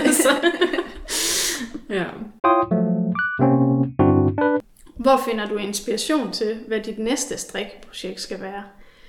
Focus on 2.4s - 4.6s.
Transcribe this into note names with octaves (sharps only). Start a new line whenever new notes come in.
E4 F4 C#5 G5 C6 D#6
F3 F#3 A3
D6 F#6
C3 A#3 C4 C#4
G2 D3 C4 D4 E4 F#4
D4 B4